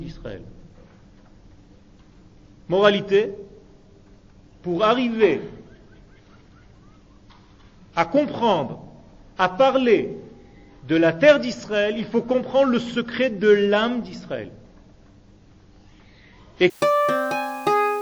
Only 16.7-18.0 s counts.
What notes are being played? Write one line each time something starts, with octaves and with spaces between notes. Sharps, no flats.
D5
C4
G#5
G#4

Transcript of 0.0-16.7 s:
d'Israël. Moralité, pour arriver à comprendre, à parler de la terre d'Israël, il faut comprendre le secret de l'âme d'Israël. Et